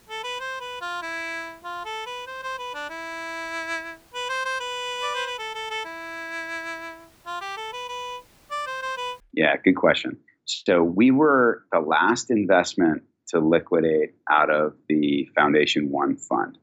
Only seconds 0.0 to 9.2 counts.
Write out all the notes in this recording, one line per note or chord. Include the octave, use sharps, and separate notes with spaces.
A4
B4
C5
B4
F4
E4
F4
A4
B4
C5
C5
B4
D4
E4
B4
C5
C5
B4
D5
C5
B4
A4
A4
A4
E4
F4
G4
A4
B4
B4
D5
C5
C5
B4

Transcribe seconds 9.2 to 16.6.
Yeah, good question. So we were the last investment to liquidate out of the Foundation One fund.